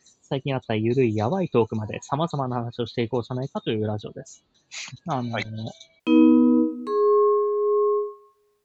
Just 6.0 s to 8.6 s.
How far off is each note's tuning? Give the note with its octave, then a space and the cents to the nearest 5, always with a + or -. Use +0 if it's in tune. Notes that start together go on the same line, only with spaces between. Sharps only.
B3 +0 D#4 +30 A#4 +45
G#4 +0 C#6 -45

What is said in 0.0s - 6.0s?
最近あったゆるいやばいトークまで様々な話をしていこうじゃないかというラジオです。あの、はい